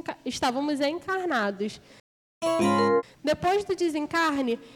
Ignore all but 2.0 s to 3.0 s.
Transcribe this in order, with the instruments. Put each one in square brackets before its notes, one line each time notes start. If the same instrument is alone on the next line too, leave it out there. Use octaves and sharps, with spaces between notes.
[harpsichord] E4 C#5
[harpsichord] G#2 A#5 B5 [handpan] C#4 F4
[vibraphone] A#4